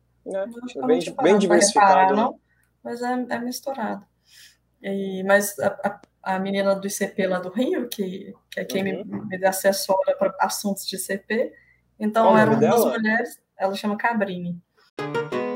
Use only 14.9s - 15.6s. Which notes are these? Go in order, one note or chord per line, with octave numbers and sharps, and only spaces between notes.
D3 G#4
A#4
G#3 B3 F#4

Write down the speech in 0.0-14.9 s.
É, bem, bem diversificado. Reparar, né? não, mas é, é misturado. E, mas a, a, a, menina do ICP lá do Rio, que, que é quem uhum. me, me assessora para assuntos de ICP, então Qual era uma das mulheres, ela chama Cabrini.